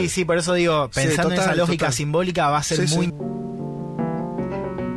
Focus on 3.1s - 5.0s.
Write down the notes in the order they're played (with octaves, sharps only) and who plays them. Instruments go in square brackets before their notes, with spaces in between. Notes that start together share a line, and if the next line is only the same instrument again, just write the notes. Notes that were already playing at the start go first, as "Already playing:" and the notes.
Already playing: [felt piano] D3
[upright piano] F#3 [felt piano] G3 A#3
[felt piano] D3 [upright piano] F3
[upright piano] F3
[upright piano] E3 [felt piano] G3 A#3
[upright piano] F3
[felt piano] C#2 [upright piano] F#3
[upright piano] G3
F#3
[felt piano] B2 [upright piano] F#3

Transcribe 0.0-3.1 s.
Sí, sí, por eso digo, Sí, pensando en esa lógica total. simbólica va a ser Sí, muy sí.